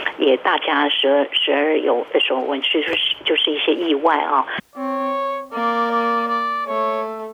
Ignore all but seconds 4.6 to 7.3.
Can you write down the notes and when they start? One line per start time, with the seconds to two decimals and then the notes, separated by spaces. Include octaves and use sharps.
4.76 C4 C#5
5.52 A#3 D5
5.91 D5
6.28 D5
6.67 A3 C#5